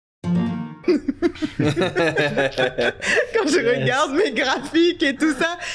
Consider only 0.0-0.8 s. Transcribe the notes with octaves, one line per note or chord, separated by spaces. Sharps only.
F3
A#3
D#3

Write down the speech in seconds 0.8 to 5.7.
quand je Yes. regarde mes graphiques et tout ça.